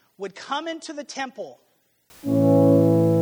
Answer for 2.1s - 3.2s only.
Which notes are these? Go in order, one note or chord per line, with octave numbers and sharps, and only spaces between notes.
A2 E3 C#4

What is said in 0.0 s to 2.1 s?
would come into the temple,